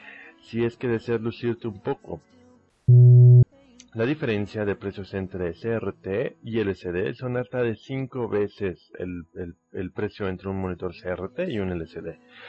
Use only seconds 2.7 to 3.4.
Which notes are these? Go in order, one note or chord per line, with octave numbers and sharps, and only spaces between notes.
B2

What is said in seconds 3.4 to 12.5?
la diferencia de precios entre CRT y LCD son hasta de 5 veces el, precio entre un monitor CRT y un LCD.